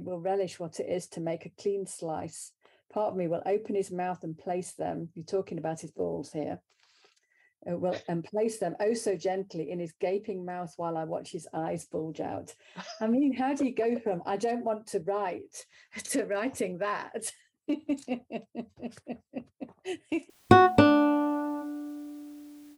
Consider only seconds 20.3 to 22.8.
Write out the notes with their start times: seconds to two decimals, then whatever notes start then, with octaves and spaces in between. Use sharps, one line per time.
20.51 F#4
20.78 D4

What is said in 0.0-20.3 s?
will relish what it is to make a clean slice. Part of me will open his mouth and place them. You're talking about his balls here uh, well, and place them oh so gently in his gaping mouth while I watch his eyes bulge out. I mean, how do you go from I don't want to write to writing that?